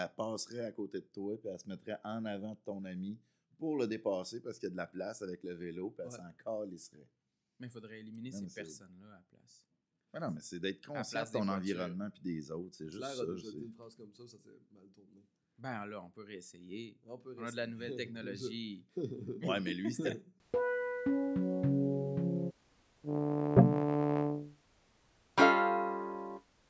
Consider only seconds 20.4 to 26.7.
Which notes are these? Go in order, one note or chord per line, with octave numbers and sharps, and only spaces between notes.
B4
C#4
F#3
C#3
F3
D3
C3 F#3 A#3
G3 C#4 F4 A4 D#5 F5